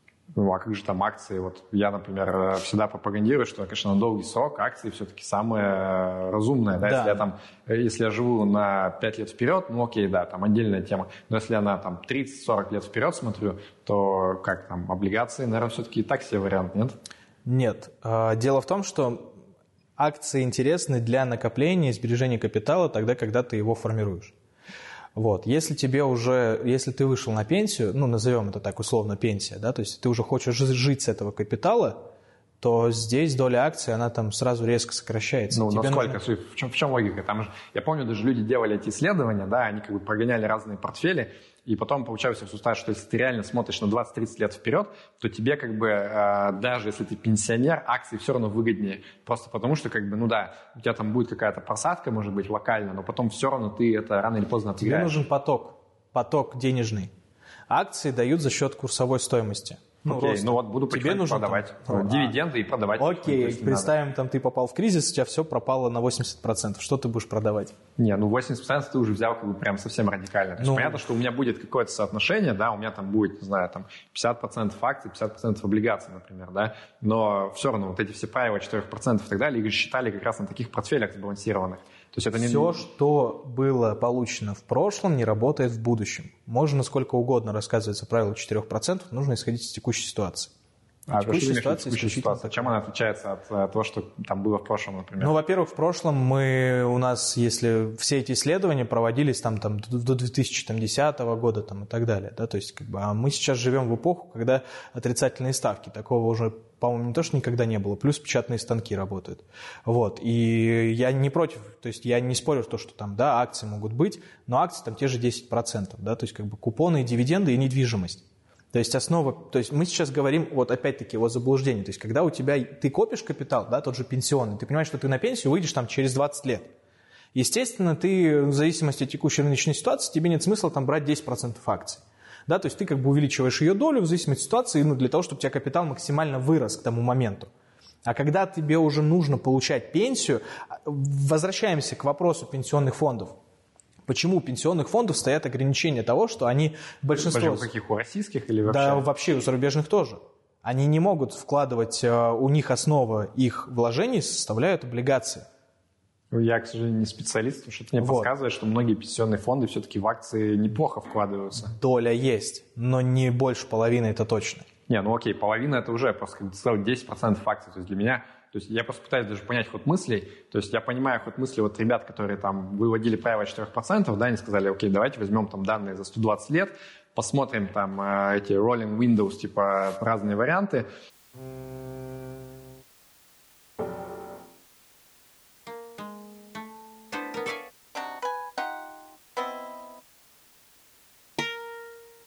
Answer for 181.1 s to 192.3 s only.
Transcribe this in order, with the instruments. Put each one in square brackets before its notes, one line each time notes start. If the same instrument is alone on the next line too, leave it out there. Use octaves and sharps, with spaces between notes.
[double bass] B1 C3
[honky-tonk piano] F1 A#1 F#3 A4 D5 G5
[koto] A#3
G#3
A3
B3 D4 E4 A4 B4 C5
B3 A#4
A4 C#5 D5 E5 F5 G#5
[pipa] C3 D4 D#4 F#4
B4 G#5
D#4 F4 G4 F#5
B3 C4 E4 D#5
[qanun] A#4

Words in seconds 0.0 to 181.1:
Ну, а как же там акции? Вот я, например, всегда пропагандирую, что, конечно, на долгий срок акции все-таки самое разумное. Да? Да. Если, я там, если я живу на 5 лет вперед, ну окей, да, там отдельная тема. Но если я на там, 30-40 лет вперед смотрю, то как там, облигации, наверное, все-таки и так себе вариант, нет? Нет. А, дело в том, что акции интересны для накопления и сбережения капитала тогда, когда ты его формируешь. Вот. Если тебе уже, если ты вышел на пенсию, ну, назовем это так условно пенсия, да, то есть ты уже хочешь жить с этого капитала, то здесь доля акций, она там сразу резко сокращается. Ну, Тебе насколько? Нужно... В, чем, в чем логика? Там же, я помню, даже люди делали эти исследования, да, они как бы прогоняли разные портфели, и потом получается результат, что если ты реально смотришь на 20-30 лет вперед, то тебе как бы, э, даже если ты пенсионер, акции все равно выгоднее. Просто потому что, как бы, ну да, у тебя там будет какая-то просадка, может быть, локально, но потом все равно ты это рано или поздно отыграешь. Тебе нужен поток, поток денежный. Акции дают за счет курсовой стоимости. Ну, Окей, рост. ну вот буду Тебе нужно продавать там, ну, дивиденды и продавать. Окей, есть, представим, надо. там ты попал в кризис, у тебя все пропало на 80%. Что ты будешь продавать? Не, ну 80% ты уже взял как бы прям совсем радикально. То есть ну, понятно, что у меня будет какое-то соотношение, да, у меня там будет, не знаю, там 50% акций, 50% облигаций, например, да, но все равно вот эти все правила 4% и так далее, их считали как раз на таких портфелях сбалансированных. То есть это не... Все, что было получено в прошлом, не работает в будущем. Можно сколько угодно рассказывать о правилах 4%, нужно исходить из текущей ситуации. А текущая ситуация текущая ситуация. Чем она отличается от, от того, что там было в прошлом, например? Ну, во-первых, в прошлом мы у нас, если все эти исследования проводились там, там до 2010 года там, и так далее, да, то есть как бы, а мы сейчас живем в эпоху, когда отрицательные ставки, такого уже по-моему, не то, что никогда не было, плюс печатные станки работают. Вот, и я не против, то есть я не спорю то, что там, да, акции могут быть, но акции там те же 10%, да, то есть как бы купоны, дивиденды и недвижимость. То есть основа, то есть мы сейчас говорим вот опять-таки о заблуждении, то есть когда у тебя, ты копишь капитал, да, тот же пенсионный, ты понимаешь, что ты на пенсию выйдешь там через 20 лет. Естественно, ты в зависимости от текущей рыночной ситуации, тебе нет смысла там брать 10% акций да, то есть ты как бы увеличиваешь ее долю в зависимости от ситуации, ну, для того, чтобы у тебя капитал максимально вырос к тому моменту. А когда тебе уже нужно получать пенсию, возвращаемся к вопросу пенсионных фондов. Почему у пенсионных фондов стоят ограничения того, что они большинство... Большинство каких, у российских или вообще? Да, вообще у зарубежных тоже. Они не могут вкладывать, э, у них основа их вложений составляют облигации. Ну, я, к сожалению, не специалист, потому что это мне вот. подсказывает, что многие пенсионные фонды все-таки в акции неплохо вкладываются. Доля есть, но не больше половины, это точно. Не, ну окей, половина это уже просто, сказал, 10% акций. То есть для меня То есть я просто пытаюсь даже понять ход мыслей. То есть я понимаю ход мысли вот ребят, которые там выводили правило 4%, да, они сказали, окей, давайте возьмем там данные за 120 лет, посмотрим там э, эти rolling windows, типа разные варианты.